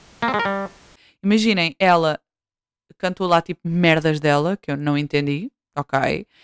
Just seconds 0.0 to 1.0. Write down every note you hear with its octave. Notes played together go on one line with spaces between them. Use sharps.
A#3
C4
G#3
A#4
G3